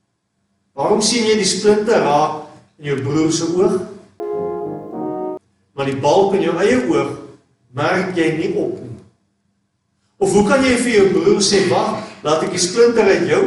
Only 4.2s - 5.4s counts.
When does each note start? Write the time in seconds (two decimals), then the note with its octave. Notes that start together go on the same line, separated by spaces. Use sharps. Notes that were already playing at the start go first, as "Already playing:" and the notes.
Already playing: F4 G#4
4.33 G#1 F#2 F3
4.63 A#1 G#2 D#3
4.92 D#2 C#3 F#3 A#3 D#4 F#4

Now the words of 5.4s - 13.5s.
maar die balk in jou eie oog merk jy nie op nie? Of hoe kan jy vir jou broer sê, "Wag, laat ek die splinter uit jou